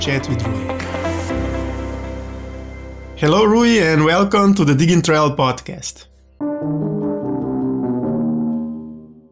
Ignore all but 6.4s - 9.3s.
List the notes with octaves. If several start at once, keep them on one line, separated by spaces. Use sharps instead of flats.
D4
D#3
G#3
D4
C2
C2
C2
B2
D#2